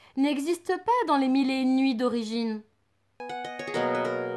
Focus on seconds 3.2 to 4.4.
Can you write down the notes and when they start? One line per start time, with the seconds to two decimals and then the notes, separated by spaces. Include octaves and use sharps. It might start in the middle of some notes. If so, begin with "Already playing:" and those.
Already playing: B3 G#5
3.29 F#5
3.45 D#5
3.59 C#5
3.67 G#4
3.74 B2 F#3 A#3 A#4
3.95 B4
4.05 A#4